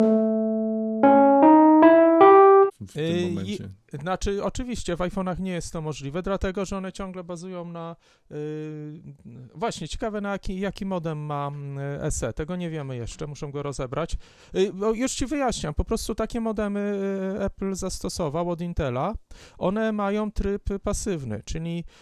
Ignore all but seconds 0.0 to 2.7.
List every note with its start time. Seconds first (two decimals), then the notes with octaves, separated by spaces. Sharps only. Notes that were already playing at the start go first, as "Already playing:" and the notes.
Already playing: A3
1.03 C#4
1.42 D#4
1.82 E4
2.21 G4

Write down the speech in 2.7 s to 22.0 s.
w tym Yy, momencie. Znaczy, oczywiście w iPhone'ach nie jest to możliwe, dlatego że one ciągle bazują na. Yy, właśnie, ciekawe na jaki, jaki modem ma yy, SE. Tego nie wiemy jeszcze, muszę go rozebrać. Yy, bo już ci wyjaśniam, po prostu takie modemy yy, Apple zastosował od Intela. One mają tryb pasywny, czyli